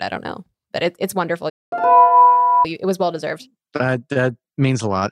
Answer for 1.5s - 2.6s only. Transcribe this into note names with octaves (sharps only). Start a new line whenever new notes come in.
F5
A5
B4
B5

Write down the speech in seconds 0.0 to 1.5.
I don't know. But it, it's wonderful.